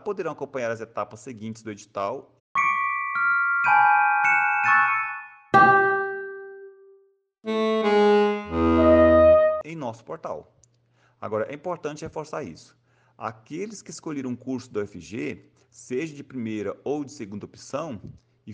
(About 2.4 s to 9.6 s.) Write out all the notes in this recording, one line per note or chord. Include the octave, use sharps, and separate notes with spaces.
C#6 D6 B6 C#7 D7
F6
G#5 A5 B5 G6 D7 D#7
F#6 C#7 E7
C#6 E6 F#6 A6 C#7 D#7
G4
A3
G#3
E2
D#5